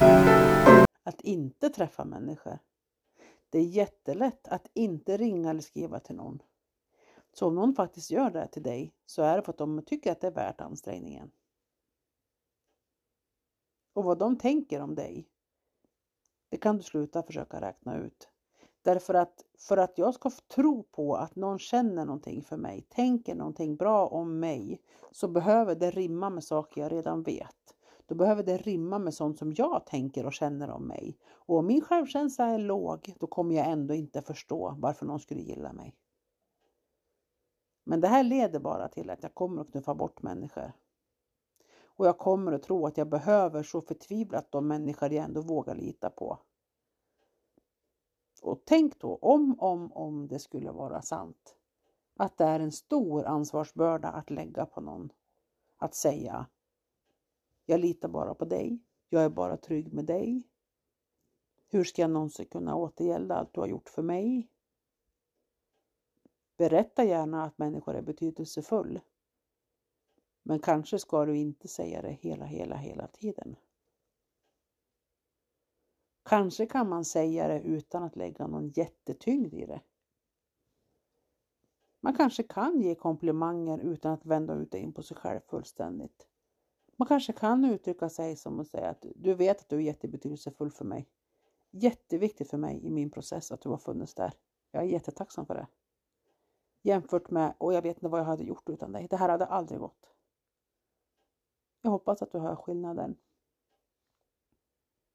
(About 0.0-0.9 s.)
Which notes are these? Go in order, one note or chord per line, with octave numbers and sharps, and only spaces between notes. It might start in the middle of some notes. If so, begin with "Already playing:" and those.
Already playing: D#2 C#3 F#3 E5
A4
C3 F#3 A3 C5